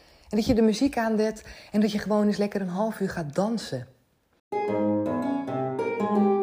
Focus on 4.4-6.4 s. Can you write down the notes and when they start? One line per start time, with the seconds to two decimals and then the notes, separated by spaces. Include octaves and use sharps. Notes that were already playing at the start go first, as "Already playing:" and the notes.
4.52 G#4
4.68 G#2
5.06 E2
5.22 C#4
5.47 C3
5.79 A#4
6.00 G#3
6.15 G4